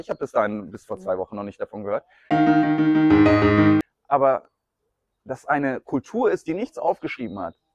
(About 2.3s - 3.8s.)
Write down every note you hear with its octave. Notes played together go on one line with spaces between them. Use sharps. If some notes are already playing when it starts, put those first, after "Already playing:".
D#3 F5
D#3
D#3
D#3
D#3
G#2
G#2 D#5
G#2
D#3